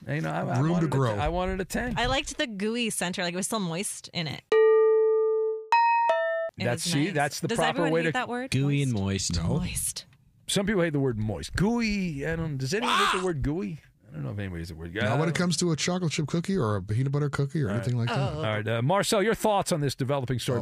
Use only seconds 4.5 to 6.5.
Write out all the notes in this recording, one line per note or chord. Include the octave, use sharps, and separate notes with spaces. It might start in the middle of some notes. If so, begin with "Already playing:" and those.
A4
A#5
E5